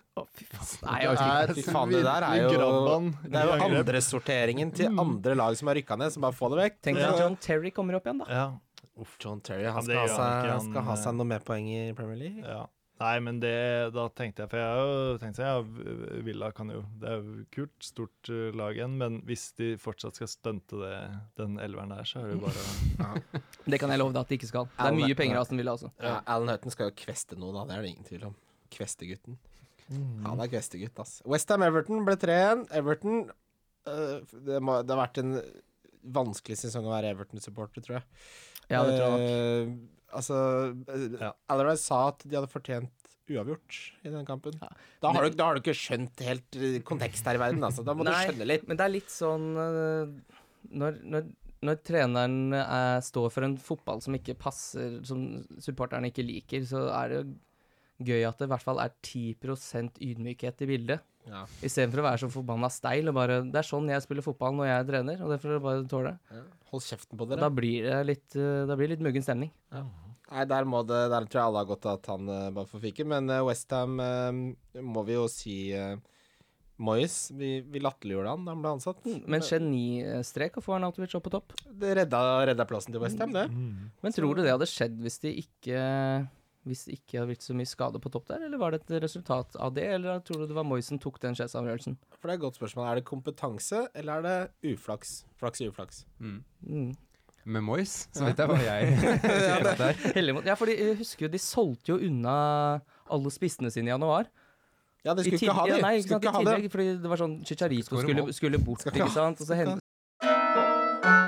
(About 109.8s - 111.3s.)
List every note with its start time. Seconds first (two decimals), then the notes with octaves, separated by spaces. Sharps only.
110.21 B3 C4 D#4 E5
110.55 A#3 A#5
111.03 F#3 A4 C#5 F#5